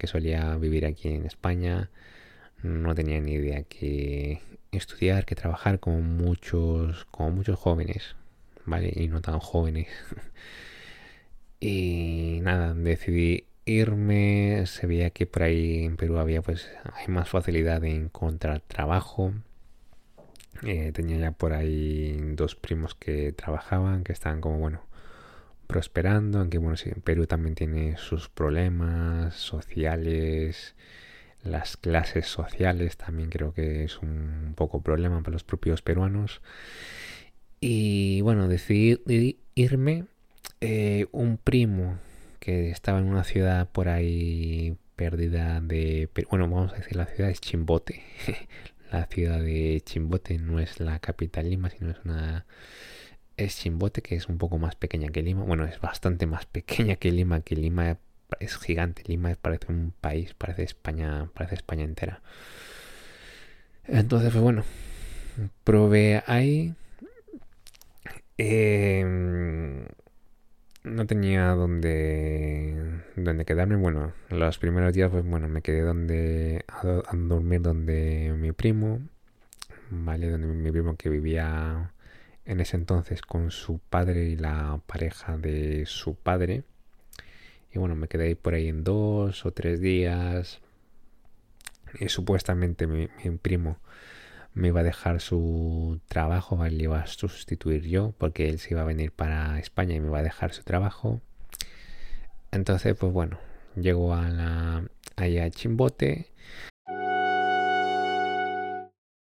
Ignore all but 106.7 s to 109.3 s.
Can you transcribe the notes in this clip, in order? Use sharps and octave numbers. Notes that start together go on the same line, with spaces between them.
G2 F#4 G#4 F#5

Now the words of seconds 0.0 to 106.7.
que solía vivir aquí en España no tenía ni idea que estudiar, que trabajar con muchos, con muchos jóvenes, ¿vale? Y no tan jóvenes. y nada, decidí irme, se veía que por ahí en Perú había pues hay más facilidad de encontrar trabajo. Eh, tenía ya por ahí dos primos que trabajaban, que estaban como bueno prosperando, aunque bueno, sí, Perú también tiene sus problemas sociales, las clases sociales también creo que es un poco problema para los propios peruanos. Y bueno, decidí irme. Eh, un primo que estaba en una ciudad por ahí perdida de... Bueno, vamos a decir, la ciudad es Chimbote. la ciudad de Chimbote no es la capital Lima, sino es una... Es Chimbote, que es un poco más pequeña que Lima. Bueno, es bastante más pequeña que Lima, que Lima es gigante. Lima parece un país, parece España, parece España entera. Entonces, pues bueno, probé ahí. Em, no tenía donde, donde quedarme. Bueno, los primeros días, pues bueno, me quedé donde a, dormir donde mi primo, vale, donde mi primo que vivía en ese entonces con su padre y la pareja de su padre. Y bueno, me quedé por ahí en dos o tres días. Y supuestamente mi, primo me iba a dejar su trabajo, le iba a sustituir yo, porque él se iba a venir para España y me iba a dejar su trabajo. Entonces, pues bueno, llego a la, allá a Chimbote.